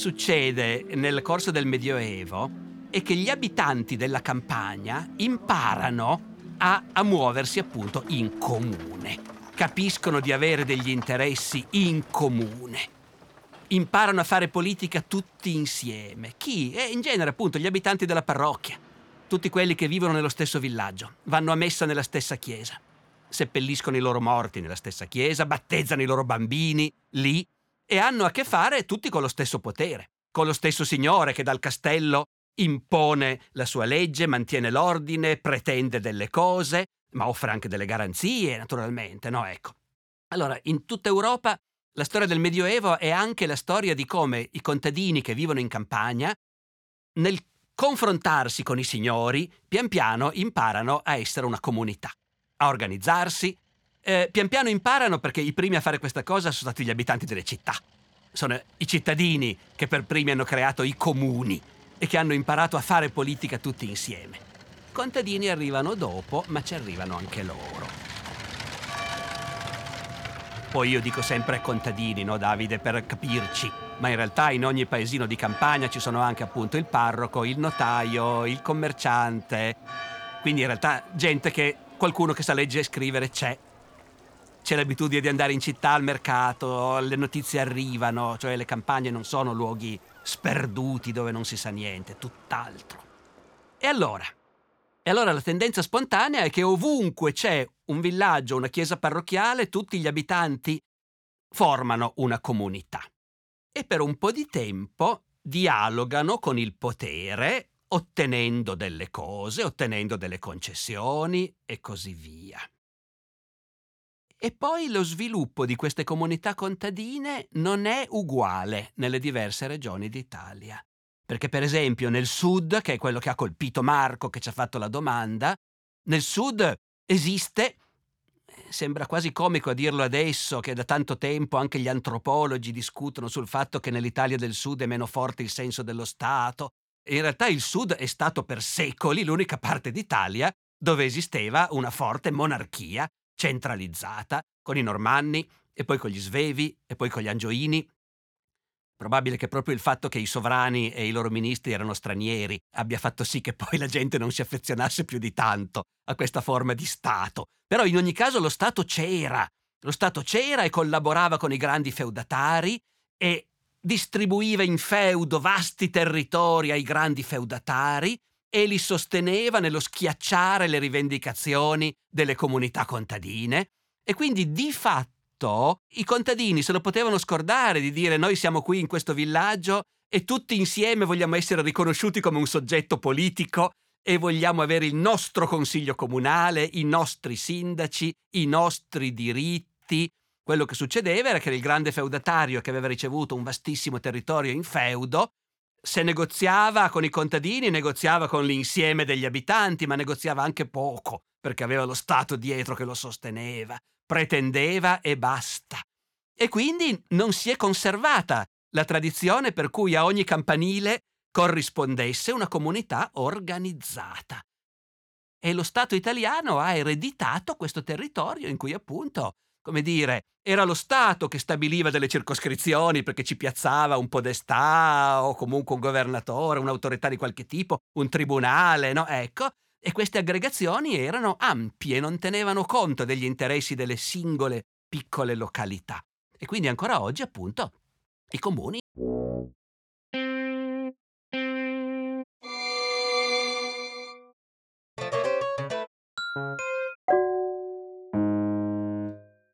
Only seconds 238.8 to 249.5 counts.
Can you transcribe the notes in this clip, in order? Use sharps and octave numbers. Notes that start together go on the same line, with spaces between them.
B1
C4
C4
B3 D6 C7
F3 A3
A3 A#3 C#5 D#5
C#4 G4 C5
C#5
C#3
A3 E4 B4
F6
C#3
C5 D#7
F#4 D5 F#5
G#2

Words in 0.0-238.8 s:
succede nel corso del Medioevo è che gli abitanti della campagna imparano a, a muoversi appunto in comune capiscono di avere degli interessi in comune. Imparano a fare politica tutti insieme. Chi? Eh, in genere appunto gli abitanti della parrocchia. Tutti quelli che vivono nello stesso villaggio, vanno a messa nella stessa chiesa, seppelliscono i loro morti nella stessa chiesa, battezzano i loro bambini lì e hanno a che fare tutti con lo stesso potere, con lo stesso signore che dal castello impone la sua legge, mantiene l'ordine, pretende delle cose, ma offre anche delle garanzie, naturalmente, no? Ecco. Allora, in tutta Europa la storia del Medioevo è anche la storia di come i contadini che vivono in campagna, nel confrontarsi con i signori, pian piano imparano a essere una comunità, a organizzarsi. Eh, pian piano imparano perché i primi a fare questa cosa sono stati gli abitanti delle città. Sono i cittadini che per primi hanno creato i comuni e che hanno imparato a fare politica tutti insieme contadini arrivano dopo, ma ci arrivano anche loro. Poi io dico sempre contadini, no Davide, per capirci, ma in realtà in ogni paesino di campagna ci sono anche appunto il parroco, il notaio, il commerciante. Quindi in realtà gente che qualcuno che sa leggere e scrivere c'è. C'è l'abitudine di andare in città al mercato, le notizie arrivano, cioè le campagne non sono luoghi sperduti dove non si sa niente, tutt'altro. E allora, e allora la tendenza spontanea è che ovunque c'è un villaggio, una chiesa parrocchiale, tutti gli abitanti formano una comunità. E per un po' di tempo dialogano con il potere ottenendo delle cose, ottenendo delle concessioni e così via. E poi lo sviluppo di queste comunità contadine non è uguale nelle diverse regioni d'Italia. Perché per esempio nel sud, che è quello che ha colpito Marco che ci ha fatto la domanda, nel sud esiste, sembra quasi comico a dirlo adesso, che da tanto tempo anche gli antropologi discutono sul fatto che nell'Italia del sud è meno forte il senso dello Stato. In realtà il sud è stato per secoli l'unica parte d'Italia dove esisteva una forte monarchia centralizzata, con i Normanni e poi con gli Svevi e poi con gli Angioini. Probabile che proprio il fatto che i sovrani e i loro ministri erano stranieri abbia fatto sì che poi la gente non si affezionasse più di tanto a questa forma di Stato. Però in ogni caso lo Stato c'era. Lo Stato c'era e collaborava con i grandi feudatari e distribuiva in feudo vasti territori ai grandi feudatari e li sosteneva nello schiacciare le rivendicazioni delle comunità contadine e quindi di fatto i contadini se lo potevano scordare di dire noi siamo qui in questo villaggio e tutti insieme vogliamo essere riconosciuti come un soggetto politico e vogliamo avere il nostro consiglio comunale, i nostri sindaci, i nostri diritti. Quello che succedeva era che il grande feudatario che aveva ricevuto un vastissimo territorio in feudo se negoziava con i contadini, negoziava con l'insieme degli abitanti, ma negoziava anche poco, perché aveva lo Stato dietro che lo sosteneva, pretendeva e basta. E quindi non si è conservata la tradizione per cui a ogni campanile corrispondesse una comunità organizzata. E lo Stato italiano ha ereditato questo territorio in cui appunto come dire, era lo Stato che stabiliva delle circoscrizioni perché ci piazzava un podestà o comunque un governatore, un'autorità di qualche tipo, un tribunale, no? Ecco, e queste aggregazioni erano ampie, non tenevano conto degli interessi delle singole piccole località. E quindi ancora oggi, appunto, i comuni